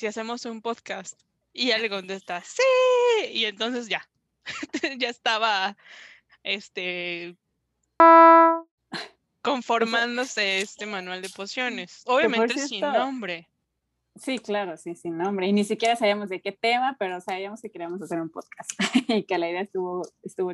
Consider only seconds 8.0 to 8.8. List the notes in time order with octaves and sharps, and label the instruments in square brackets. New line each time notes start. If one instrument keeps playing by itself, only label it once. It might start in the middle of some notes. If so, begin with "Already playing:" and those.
Already playing: [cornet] E4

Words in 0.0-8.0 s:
si hacemos un podcast. Y Ale contesta, sí. Y entonces ya, ya estaba, este,